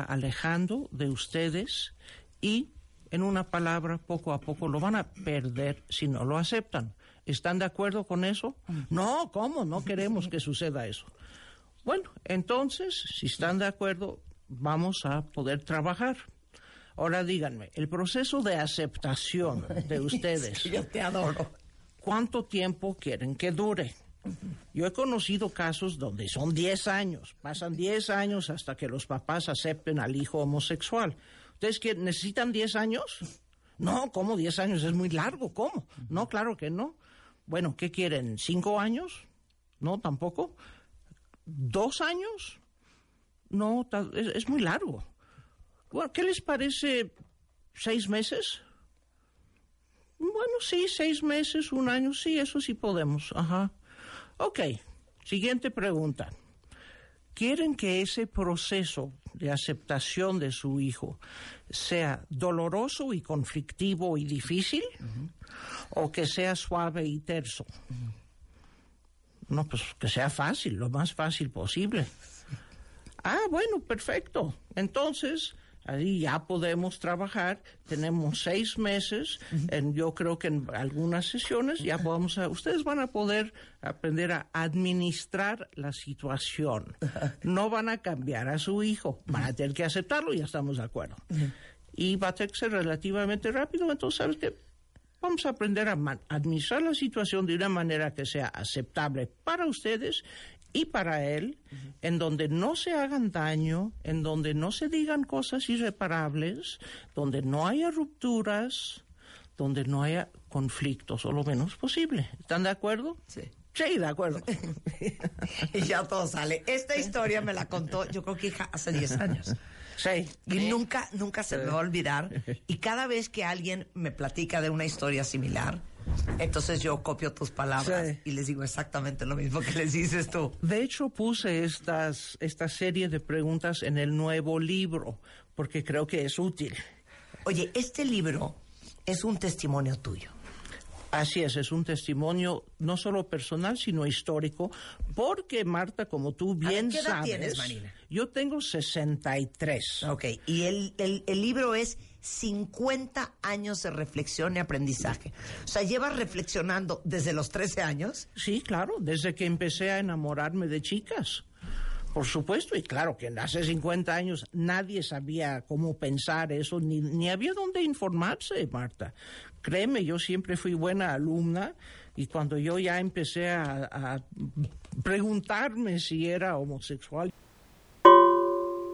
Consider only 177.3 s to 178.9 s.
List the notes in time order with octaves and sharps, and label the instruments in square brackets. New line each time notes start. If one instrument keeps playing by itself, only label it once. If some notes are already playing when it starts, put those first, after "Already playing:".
[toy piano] F4 G4 C#5 C6 D6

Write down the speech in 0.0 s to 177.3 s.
alejando de ustedes y, en una palabra, poco a poco lo van a perder si no lo aceptan. ¿Están de acuerdo con eso? No, ¿cómo? No queremos que suceda eso. Bueno, entonces, si están de acuerdo, vamos a poder trabajar. Ahora díganme, el proceso de aceptación de ustedes, Yo te adoro. ¿cuánto tiempo quieren que dure? Yo he conocido casos donde son 10 años, pasan 10 años hasta que los papás acepten al hijo homosexual. ¿Ustedes qué, necesitan 10 años? No, ¿cómo 10 años? Es muy largo, ¿cómo? No, claro que no. Bueno, ¿qué quieren? ¿Cinco años? No, tampoco. ¿Dos años? No, es, es muy largo. Bueno, ¿qué les parece seis meses? Bueno, sí, seis meses, un año, sí, eso sí podemos. Ajá. Ok, siguiente pregunta. ¿Quieren que ese proceso de aceptación de su hijo sea doloroso y conflictivo y difícil? ¿O que sea suave y terso? No, pues que sea fácil, lo más fácil posible. Ah, bueno, perfecto. Entonces, Ahí ya podemos trabajar, tenemos seis meses, en, yo creo que en algunas sesiones ya podemos, a- ustedes van a poder aprender a administrar la situación. No van a cambiar a su hijo, van a tener que aceptarlo, ya estamos de acuerdo. Y va a tener que ser relativamente rápido, entonces, ¿sabes qué? Vamos a aprender a administrar la situación de una manera que sea aceptable para ustedes y para él, en donde no se hagan daño, en donde no se digan cosas irreparables, donde no haya rupturas, donde no haya conflictos o lo menos posible. ¿Están de acuerdo? Sí. Sí, de acuerdo. y ya todo sale. Esta historia me la contó, yo creo que hija, hace 10 años. sí. Y nunca, nunca se me va a olvidar. Y cada vez que alguien me platica de una historia similar, entonces yo copio tus palabras Sí. y les digo exactamente lo mismo que les dices tú. De hecho, puse estas, esta serie de preguntas en el nuevo libro, porque creo que es útil. Oye, este libro es un testimonio tuyo. Así es, es un testimonio no solo personal, sino histórico, porque Marta, como tú ver, bien ¿qué edad sabes, tienes, Marina? yo tengo 63. Ok, y el, el, el libro es 50 años de reflexión y aprendizaje. O sea, llevas reflexionando desde los 13 años. Sí, claro, desde que empecé a enamorarme de chicas. Por supuesto, y claro que hace 50 años nadie sabía cómo pensar eso, ni, ni había dónde informarse, Marta. Créeme, yo siempre fui buena alumna y cuando yo ya empecé a, a preguntarme si era homosexual